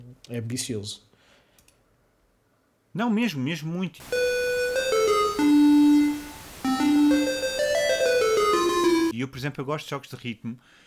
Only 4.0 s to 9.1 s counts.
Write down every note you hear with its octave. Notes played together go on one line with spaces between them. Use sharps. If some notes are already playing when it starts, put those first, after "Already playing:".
B4
C5
A4
G#4
D4
C4
D4
D4
C5
C5
C5
D5
E5
C5
C5
B4
A4
G#4
F4
F4
E4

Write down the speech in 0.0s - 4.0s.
é ambicioso. Não, mesmo, mesmo muito.